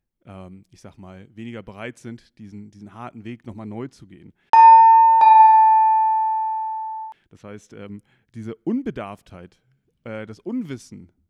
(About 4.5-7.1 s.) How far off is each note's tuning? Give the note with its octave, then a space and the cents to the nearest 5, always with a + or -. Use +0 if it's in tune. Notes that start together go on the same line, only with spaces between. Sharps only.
A5 +40
A5 +0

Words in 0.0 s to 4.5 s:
ähm, ich sag mal, weniger bereit sind, diesen, diesen harten Weg nochmal neu zu gehen.